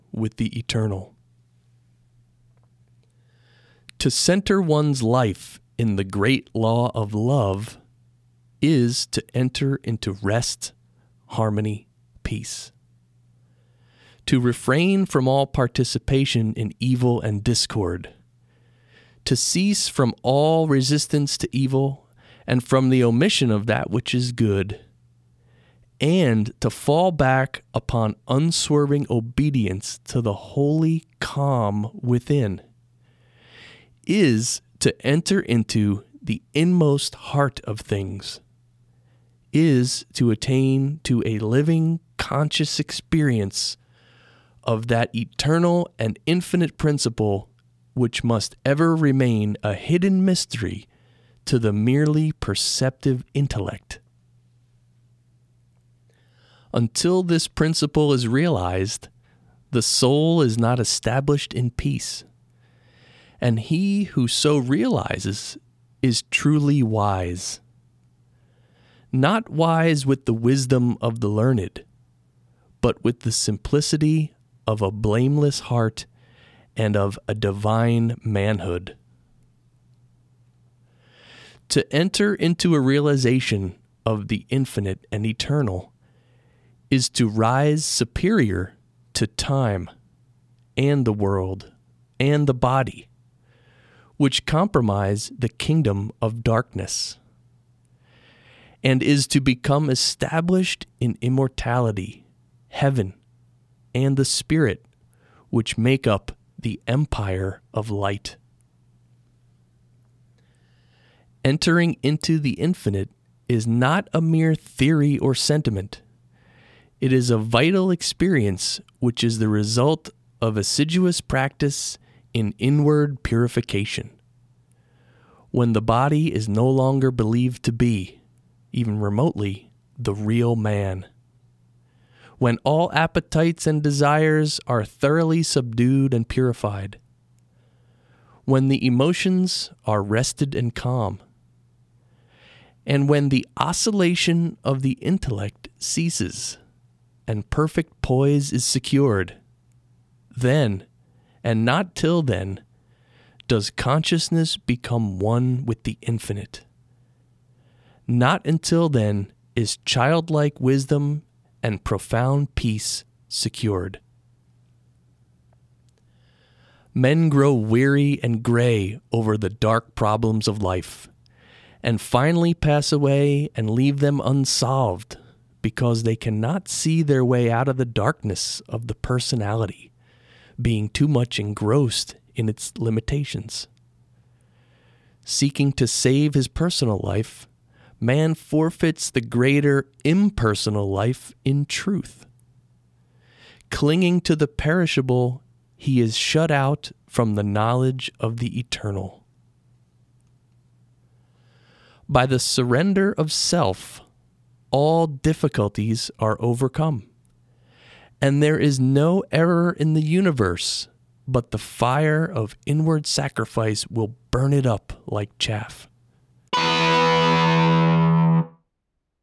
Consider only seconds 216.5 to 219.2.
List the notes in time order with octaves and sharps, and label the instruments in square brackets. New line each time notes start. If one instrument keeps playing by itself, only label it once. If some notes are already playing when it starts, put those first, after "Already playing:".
[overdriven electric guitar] E2 B4